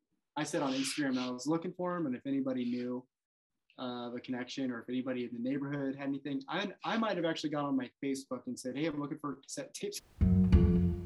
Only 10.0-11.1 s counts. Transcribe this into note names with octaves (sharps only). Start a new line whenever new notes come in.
F#2
F2